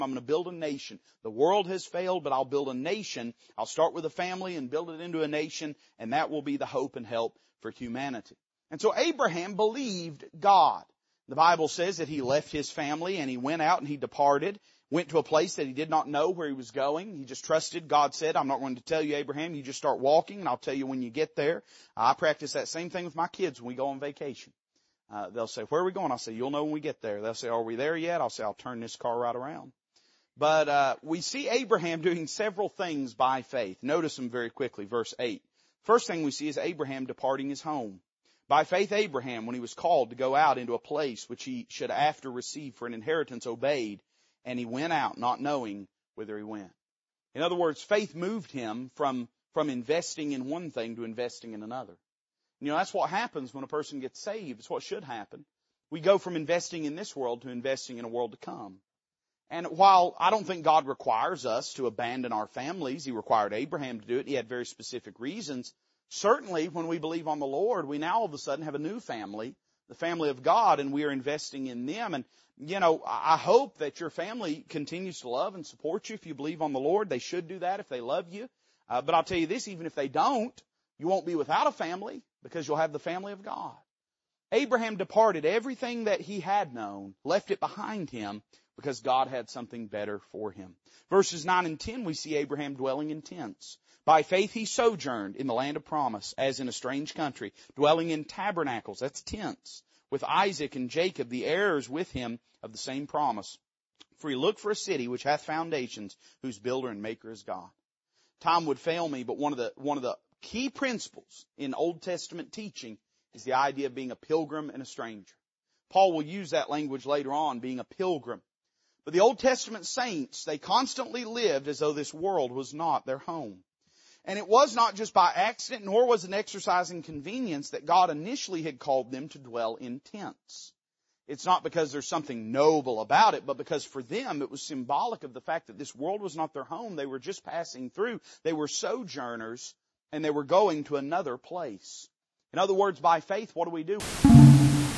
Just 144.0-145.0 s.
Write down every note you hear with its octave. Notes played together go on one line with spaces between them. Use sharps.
C#3 A#3 C#4 D4